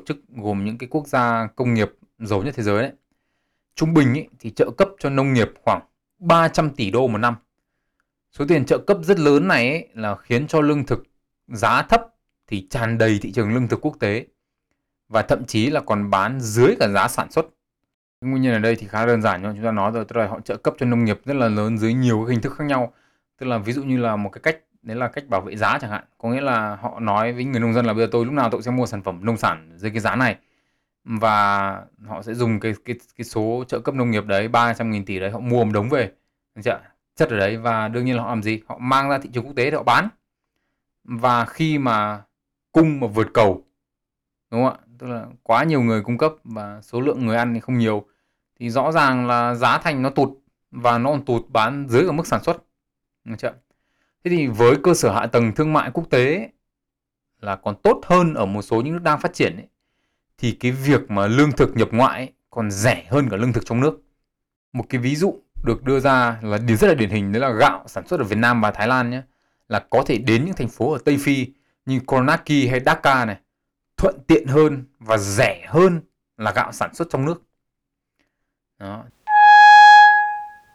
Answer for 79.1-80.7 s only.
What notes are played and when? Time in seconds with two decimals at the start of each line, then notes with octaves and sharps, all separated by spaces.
79.30 G#5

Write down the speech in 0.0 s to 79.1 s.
chức gồm những cái quốc gia công nghiệp giàu nhất thế giới đấy. Trung bình ấy, thì trợ cấp cho nông nghiệp khoảng 300 tỷ đô một năm. Số tiền trợ cấp rất lớn này ấy, là khiến cho lương thực giá thấp thì tràn đầy thị trường lương thực quốc tế và thậm chí là còn bán dưới cả giá sản xuất. Nguyên nhân ở đây thì khá đơn giản nhưng chúng ta nói rồi, tức là họ trợ cấp cho nông nghiệp rất là lớn dưới nhiều cái hình thức khác nhau. Tức là ví dụ như là một cái cách đấy là cách bảo vệ giá chẳng hạn. Có nghĩa là họ nói với người nông dân là bây giờ tôi lúc nào tôi sẽ mua sản phẩm nông sản dưới cái giá này và họ sẽ dùng cái cái cái số trợ cấp nông nghiệp đấy 300 nghìn tỷ đấy họ mua một đống về chất ở đấy và đương nhiên là họ làm gì họ mang ra thị trường quốc tế để họ bán và khi mà cung mà vượt cầu. Đúng không ạ? Tức là quá nhiều người cung cấp và số lượng người ăn thì không nhiều. Thì rõ ràng là giá thành nó tụt và nó còn tụt bán dưới ở mức sản xuất. Được chưa? thế thì với cơ sở hạ tầng thương mại quốc tế là còn tốt hơn ở một số những nước đang phát triển ấy, thì cái việc mà lương thực nhập ngoại ấy, còn rẻ hơn cả lương thực trong nước. Một cái ví dụ được đưa ra là điều rất là điển hình đấy là gạo sản xuất ở Việt Nam và Thái Lan nhé là có thể đến những thành phố ở Tây Phi như Conakry hay Dhaka này thuận tiện hơn và rẻ hơn là gạo sản xuất trong nước. Đó.